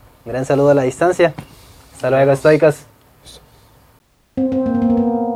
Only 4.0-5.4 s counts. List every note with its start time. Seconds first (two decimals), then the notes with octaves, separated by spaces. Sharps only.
4.37 C4
4.52 C4
4.66 A#3
4.75 B3
4.82 A#3
4.90 B3
4.97 A#3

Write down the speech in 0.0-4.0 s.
Un gran saludo a la distancia. Hasta luego, estoicos.